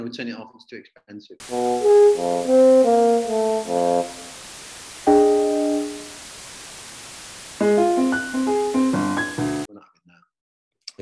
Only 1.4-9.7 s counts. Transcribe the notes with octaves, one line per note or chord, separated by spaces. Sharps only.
B2
G#4
F2
C4
A#3
A3
F2
D4 G#4 D#5 G5
G#3
F4
C4
F#6
C4
G#4
C4
G1
G#6
D2